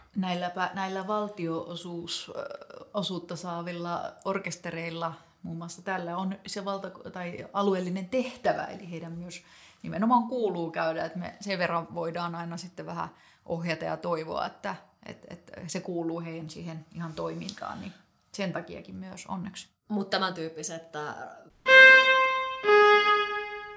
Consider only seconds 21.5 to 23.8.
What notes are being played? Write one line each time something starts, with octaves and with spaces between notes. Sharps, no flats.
C5
G#4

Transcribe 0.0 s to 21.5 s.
Näillä, näillä valtioosuutta saavilla orkestereilla, muun muassa tällä on se valta- tai alueellinen tehtävä, eli heidän myös nimenomaan kuuluu käydä, että me sen verran voidaan aina sitten vähän ohjata ja toivoa, että, että, että se kuuluu heidän siihen ihan toimintaan, niin sen takiakin myös onneksi. Mutta tämän tyyppiset äh,